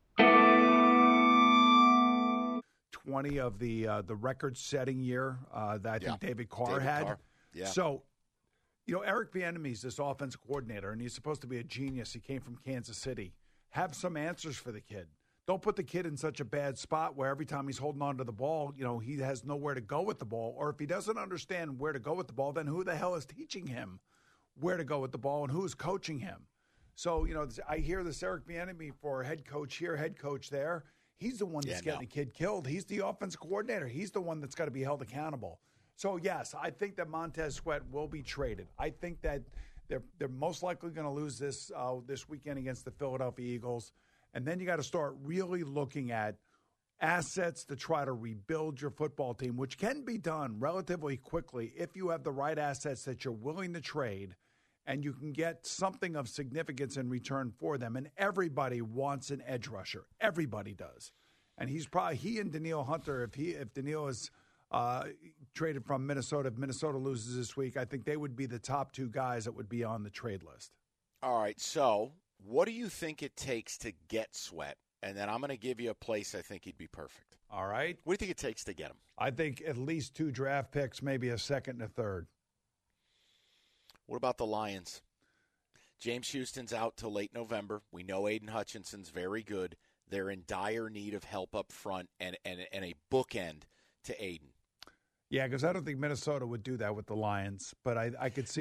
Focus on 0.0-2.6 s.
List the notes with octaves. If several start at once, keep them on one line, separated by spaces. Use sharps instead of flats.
A3 B3 E4 D6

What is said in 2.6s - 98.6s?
20 of the uh, the record-setting year uh, that I think yeah. David Carr David had. Carr. Yeah. So, you know, Eric Bieniemy's this offensive coordinator, and he's supposed to be a genius. He came from Kansas City. Have some answers for the kid don't put the kid in such a bad spot where every time he's holding on to the ball, you know, he has nowhere to go with the ball. Or if he doesn't understand where to go with the ball, then who the hell is teaching him where to go with the ball and who's coaching him? So, you know, I hear this Eric Bieniemy for head coach here, head coach there. He's the one that's yeah, getting no. the kid killed. He's the offensive coordinator. He's the one that's got to be held accountable. So, yes, I think that Montez Sweat will be traded. I think that they're they're most likely going to lose this uh, this weekend against the Philadelphia Eagles. And then you got to start really looking at assets to try to rebuild your football team, which can be done relatively quickly if you have the right assets that you're willing to trade and you can get something of significance in return for them. And everybody wants an edge rusher. Everybody does. And he's probably he and Danielle Hunter, if he if Danielle is uh, traded from Minnesota, if Minnesota loses this week, I think they would be the top two guys that would be on the trade list. All right. So what do you think it takes to get Sweat? And then I'm going to give you a place I think he'd be perfect. All right. What do you think it takes to get him? I think at least two draft picks, maybe a second and a third. What about the Lions? James Houston's out till late November. We know Aidan Hutchinson's very good. They're in dire need of help up front and, and, and a bookend to Aidan. Yeah, because I don't think Minnesota would do that with the Lions, but I, I could see.